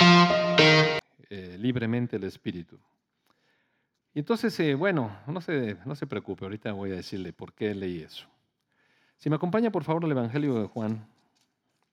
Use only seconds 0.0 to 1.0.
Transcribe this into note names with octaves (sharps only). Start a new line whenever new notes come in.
F3 F5
D#5
D#3 A#4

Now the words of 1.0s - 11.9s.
eh, libremente el espíritu. Y entonces, eh, bueno, no se, no se preocupe, ahorita voy a decirle por qué leí eso. Si me acompaña, por favor, el Evangelio de Juan,